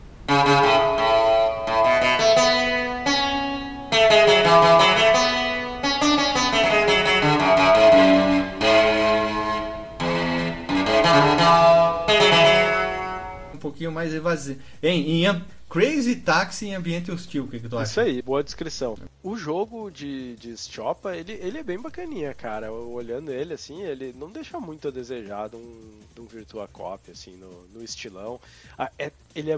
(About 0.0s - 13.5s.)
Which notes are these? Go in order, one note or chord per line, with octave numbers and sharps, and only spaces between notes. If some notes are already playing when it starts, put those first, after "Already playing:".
C#3
C#3
A2
A2
A2
B2
B2
A3
B3
C#4
A3
G#3
F#3
E3
E3
F#3
A3
B3
C#4
D4
C#4
B3
A3
F#3
G#3
F#3
F#3
D3
F#2
F#2
G#2
F#2
G#2
E2
F#2
G#2
E3
C#3
D3
E3
G#3
F#3
E3
F#3